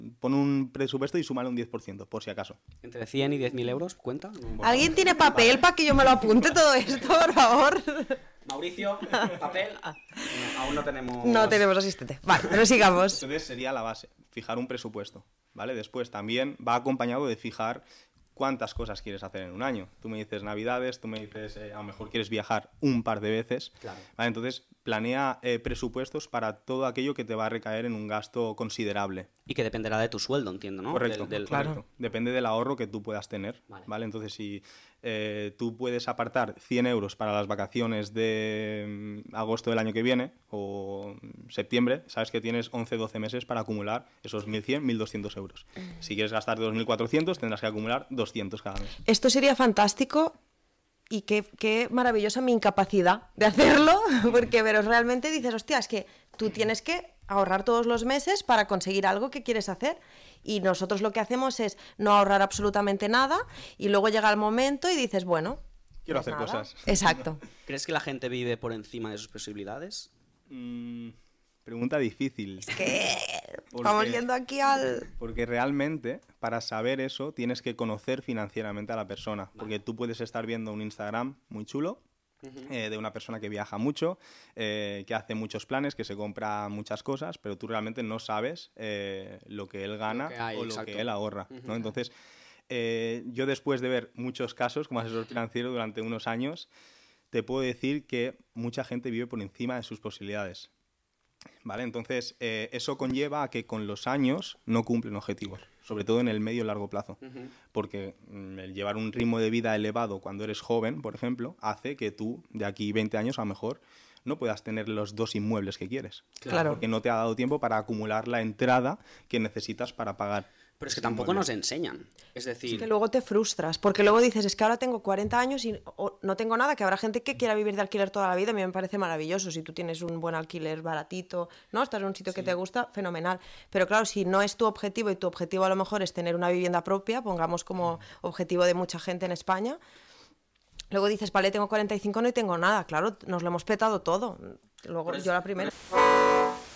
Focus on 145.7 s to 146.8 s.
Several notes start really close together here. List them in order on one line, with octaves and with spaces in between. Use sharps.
F#3 B3 D3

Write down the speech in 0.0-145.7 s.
pon un presupuesto y súmale un 10%, por si acaso. Entre 100 y 10 mil euros, ¿cuenta? ¿Alguien tiene papel para que yo me lo apunte todo esto, por favor? Mauricio, papel. No, aún no tenemos. No tenemos asistente. Vale, pero sigamos. Entonces sería la base, fijar un presupuesto, ¿vale? Después también va acompañado de fijar cuántas cosas quieres hacer en un año. Tú me dices navidades, tú me dices eh, a lo mejor quieres viajar un par de veces, Claro. ¿vale? Entonces planea eh, presupuestos para todo aquello que te va a recaer en un gasto considerable. Y que dependerá de tu sueldo, entiendo, ¿no? Correcto, Del- del- correcto. Depende del ahorro que tú puedas tener, Vale. ¿vale? Entonces, si eh, tú puedes apartar 100 euros para las vacaciones de mm, agosto del año que viene o mm, septiembre, sabes que tienes 11-12 meses para acumular esos 1.100, 1.200 euros. Si quieres gastar 2.400, tendrás que acumular 200 cada mes. Esto sería fantástico y qué, qué maravillosa mi incapacidad de hacerlo, porque pero realmente dices, hostia, es que tú tienes que ahorrar todos los meses para conseguir algo que quieres hacer y nosotros lo que hacemos es no ahorrar absolutamente nada y luego llega el momento y dices, bueno, Quiero pues hacer nada. cosas. Exacto. ¿Crees que la gente vive por encima de sus posibilidades? Mm, pregunta difícil. Que ¿Por vamos qué? yendo aquí al... Porque realmente, para saber eso, tienes que conocer financieramente a la persona. Porque tú puedes estar viendo un Instagram muy chulo eh, de una persona que viaja mucho, eh, que hace muchos planes, que se compra muchas cosas, pero tú realmente no sabes eh, lo que él gana Lo que hay, o lo que él ahorra. ¿no? Entonces, yo después de ver muchos casos como asesor financiero durante unos años, te puedo decir que mucha gente vive por encima de sus posibilidades. ¿Vale? Entonces, eh, eso conlleva a que con los años no cumplen objetivos, sobre todo en el medio y largo plazo. Porque mm, el llevar un ritmo de vida elevado cuando eres joven, por ejemplo, hace que tú, de aquí 20 años a lo mejor, no puedas tener los dos inmuebles que quieres. Claro. Porque no te ha dado tiempo para acumular la entrada que necesitas para pagar. Pero es que tampoco nos enseñan. Es decir, Es que luego te frustras, porque luego dices, es que ahora tengo 40 años y no tengo nada, que habrá gente que quiera vivir de alquiler toda la vida, a mí me parece maravilloso, si tú tienes un buen alquiler baratito, ¿no? Estás en un sitio que te gusta, fenomenal. Pero claro, si no es tu objetivo y tu objetivo a lo mejor es tener una vivienda propia, pongamos como objetivo de mucha gente en España, luego dices, vale, tengo 45, no y tengo nada, claro, nos lo hemos petado todo. Luego es- yo la primera.